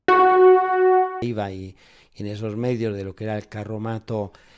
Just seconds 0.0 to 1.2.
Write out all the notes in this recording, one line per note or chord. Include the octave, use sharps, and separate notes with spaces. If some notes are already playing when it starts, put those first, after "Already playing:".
F#4